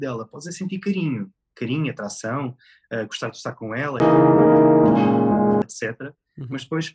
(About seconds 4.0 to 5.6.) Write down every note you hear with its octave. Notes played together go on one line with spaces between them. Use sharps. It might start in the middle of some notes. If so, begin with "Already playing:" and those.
Already playing: C#3 E3 A#3 D#4
C#3 E3 A#3 D#4
A#2 G#3 C#4
A#2 G#3 C#4